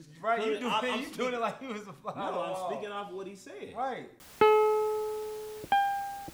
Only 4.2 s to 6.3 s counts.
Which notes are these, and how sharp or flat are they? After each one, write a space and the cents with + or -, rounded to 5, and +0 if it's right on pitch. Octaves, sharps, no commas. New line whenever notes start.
A4 -45
G5 +30